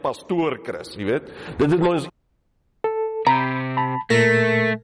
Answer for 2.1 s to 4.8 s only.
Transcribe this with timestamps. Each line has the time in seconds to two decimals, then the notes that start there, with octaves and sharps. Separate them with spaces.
2.84 A4
3.27 C3 A#5 B5 G6
3.77 A5 B5
4.10 A#2 A3 A#4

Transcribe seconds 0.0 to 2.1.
pastoor Chris, jy weet. Dit het ons